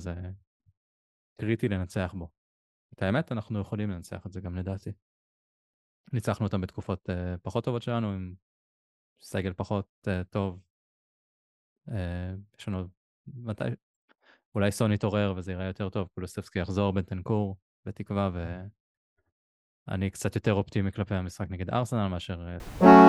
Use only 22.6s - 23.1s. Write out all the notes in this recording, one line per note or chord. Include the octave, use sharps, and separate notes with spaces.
F#3 A3 C#4 F#4